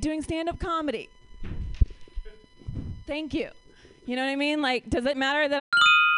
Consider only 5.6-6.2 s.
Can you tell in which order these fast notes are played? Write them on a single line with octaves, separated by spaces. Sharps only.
F6 F#7 D#6 D#7